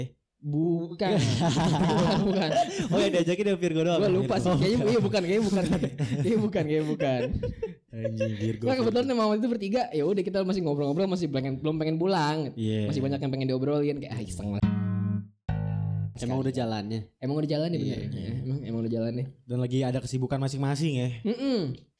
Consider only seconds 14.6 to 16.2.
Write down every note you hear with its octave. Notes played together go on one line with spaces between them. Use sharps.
G#2 F#3 G#3
G#1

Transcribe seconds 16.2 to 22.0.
Emang udah jalannya. emang udah jalan nih bener. Emang emang udah jalan nih. Dan lagi ada kesibukan masing-masing ya. Mm-mm.